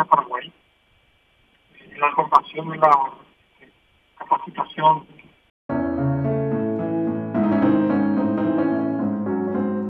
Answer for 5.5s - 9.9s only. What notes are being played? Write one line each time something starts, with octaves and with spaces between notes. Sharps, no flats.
E2 C#4 E4
C#3
A3
A2
E3
A2
G#2 E4
D#4
C#4 E4
D#3 C4 D#4
G#2 C#4
A2 C4 D#4
C4 D#4
E3
C#4
A2
C#4
G#2 C4
F#3 C#4
C#4
G#2 C4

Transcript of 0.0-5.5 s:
Paraguay. La formación y la capacitación